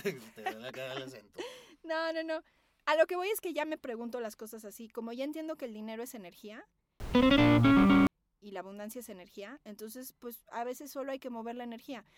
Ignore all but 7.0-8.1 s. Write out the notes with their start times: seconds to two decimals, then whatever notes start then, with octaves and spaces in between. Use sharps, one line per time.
7.15 B3
7.22 C4
7.31 C#4
7.38 A#2 D4
7.64 C#4
7.77 G3
7.90 C#4